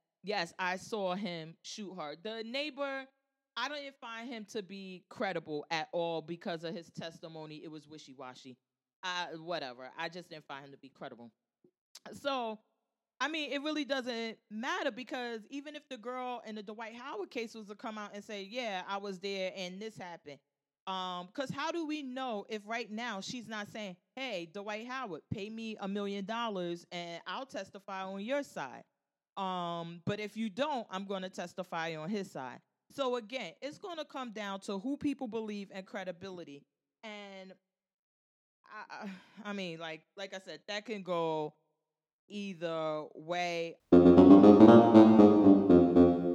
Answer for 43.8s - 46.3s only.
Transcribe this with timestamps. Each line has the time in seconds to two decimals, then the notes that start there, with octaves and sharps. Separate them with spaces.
43.92 F2
44.05 F2
44.17 F#2
44.30 G2
44.43 G#2
44.60 A2
44.68 A#2
44.94 A2
45.18 G#2
45.44 G2
45.70 F2
45.95 F2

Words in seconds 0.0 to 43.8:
Yes, I saw him shoot her. The neighbor, I don't even find him to be credible at all because of his testimony. It was wishy washy. Whatever. I just didn't find him to be credible. So I mean, it really doesn't matter because even if the girl in the Dwight Howard case was to come out and say, "Yeah, I was there and this happened," um, because how do we know if right now she's not saying, "Hey, Dwight Howard, pay me a million dollars and I'll testify on your side," um, but if you don't, I'm going to testify on his side. So again, it's going to come down to who people believe and credibility, and I, I mean, like like I said, that can go either way.